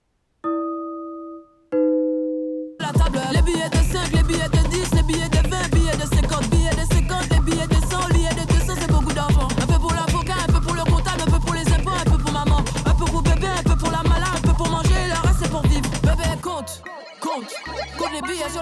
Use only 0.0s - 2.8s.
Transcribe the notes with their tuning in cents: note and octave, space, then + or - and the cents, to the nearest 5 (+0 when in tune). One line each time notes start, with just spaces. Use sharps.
E4 +0 D5 +0 D#6 +0
D#4 -5 B4 +35